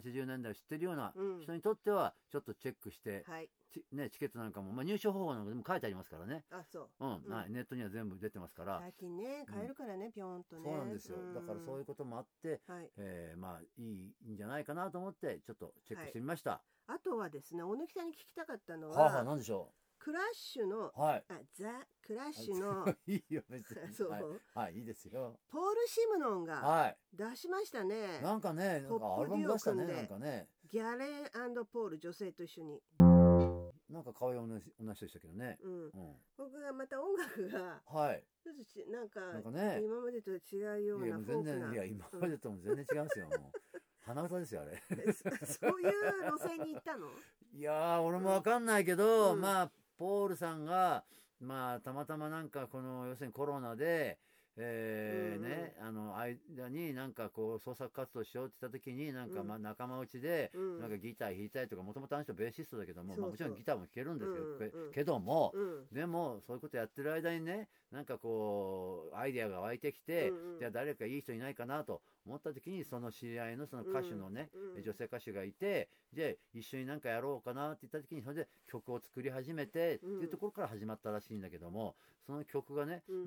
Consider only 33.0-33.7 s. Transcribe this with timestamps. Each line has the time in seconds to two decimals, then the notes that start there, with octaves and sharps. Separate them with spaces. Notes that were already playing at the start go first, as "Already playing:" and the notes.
Already playing: F2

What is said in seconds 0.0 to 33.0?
80年代を知ってるようなうん。人にとってはちょっとチェックしてはい。チ,、ね、チケットなんかも、まあ、入賞方法なんかでも書いてありますからね、あそう。うんうん。はいネットには全部出てますから、最近ね買えるからね、ぴょんとね。そうなんですよ、だからそういうこともあって、はい。えーまあいいんじゃないかなと思ってちょっとチェックしてみました、あとはですね小貫さんに聞きたかったのは、はあ、はあ、なんでしょクラッシュのうはい。あザ・クラッシュの いいよ別に そう。はい、はい、いいですよ。ポール・シムノンがはい。出しましたね。なんかねなんかアルバム出したねなんかね。ギャレンポール女性と一緒に、